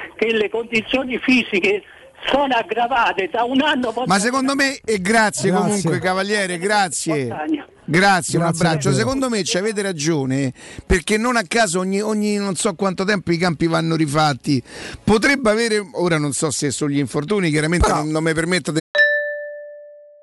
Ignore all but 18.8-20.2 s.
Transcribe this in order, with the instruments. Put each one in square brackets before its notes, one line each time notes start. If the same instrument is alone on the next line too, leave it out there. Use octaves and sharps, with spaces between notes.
[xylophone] D5 A6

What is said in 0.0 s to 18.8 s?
che le condizioni fisiche sono aggravate da un anno. Ma secondo me, e grazie, Grazie. comunque, Cavaliere, grazie. Grazie, un abbraccio. Secondo me ci avete ragione, perché non a caso ogni, ogni non so quanto tempo i campi vanno rifatti. Potrebbe avere, ora non so se sugli infortuni, chiaramente Però, non, non mi permetto di